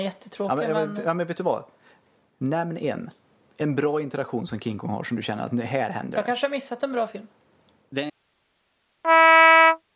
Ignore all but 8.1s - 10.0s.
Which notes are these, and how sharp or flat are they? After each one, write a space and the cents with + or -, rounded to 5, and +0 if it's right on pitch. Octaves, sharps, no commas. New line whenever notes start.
E4 -25